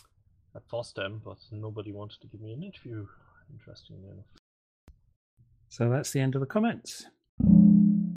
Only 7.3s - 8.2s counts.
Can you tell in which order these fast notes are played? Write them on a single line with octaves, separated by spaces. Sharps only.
B3 G#3 F3 D4